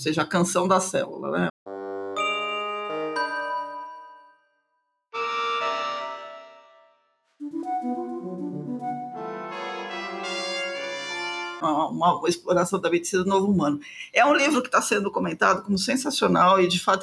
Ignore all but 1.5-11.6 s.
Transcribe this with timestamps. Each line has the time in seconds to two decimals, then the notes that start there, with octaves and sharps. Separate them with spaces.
1.66 G2
2.17 G#3 D#6 D7 F7
2.89 D#3
3.16 D4 B5 G6
5.15 A#4 D6 E6
5.61 D5 E5 A#5
7.40 D4
7.52 E4
7.64 F#5
7.83 B3
7.96 F4
8.10 F4
8.22 F#3
8.39 D4
8.52 D3
8.66 B3
8.80 F#5
9.15 E3 G3 A3 F4 A4
9.51 B3 G#4 A#4 C#5
9.89 F#3 G4 E5
10.24 C#5 F5
10.75 G#2 C#3 B4 D5
11.10 F4 A5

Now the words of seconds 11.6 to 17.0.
uma, uma, uma, exploração da medicina do novo humano. É um livro que está sendo comentado como sensacional e, de fato,